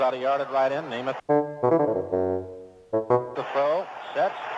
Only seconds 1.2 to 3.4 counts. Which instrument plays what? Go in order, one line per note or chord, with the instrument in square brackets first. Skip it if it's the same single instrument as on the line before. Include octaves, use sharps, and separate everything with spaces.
[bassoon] D3
B2
E3
D3
A2
F#2
F#2
A2
B2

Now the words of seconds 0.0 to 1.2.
out a yard at right end. Namath